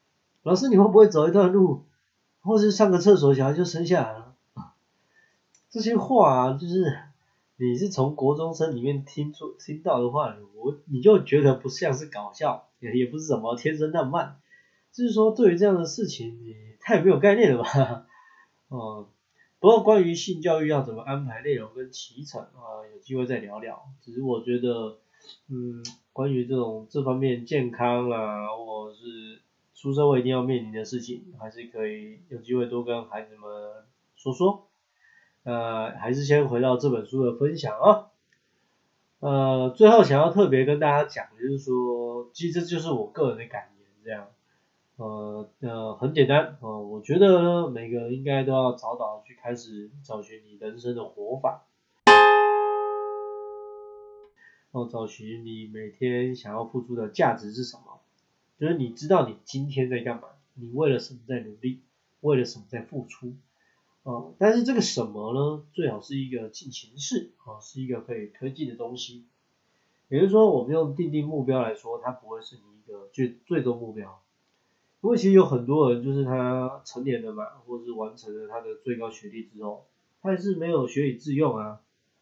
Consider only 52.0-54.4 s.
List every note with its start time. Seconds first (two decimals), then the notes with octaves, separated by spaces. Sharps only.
52.07 G#4 C5 A5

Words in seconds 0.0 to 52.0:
老师，你会不会走一段路，或是上个厕所，小孩就生下来了？”这些话啊，就是你是从国中生里面听出听到的话，我你就觉得不像是搞笑，也也不是什么天生浪漫，就是说对于这样的事情，你太没有概念了吧？哦。不过关于性教育要怎么安排内容跟启程啊，有机会再聊聊。只是我觉得，嗯，关于这种这方面健康啊，或者是出社会一定要面临的事情，还是可以有机会多跟孩子们说说。呃，还是先回到这本书的分享啊。呃，最后想要特别跟大家讲的，就是说，其实这就是我个人的感言，这样。呃呃，很简单呃，我觉得呢，每个人应该都要早早去开始找寻你人生的活法，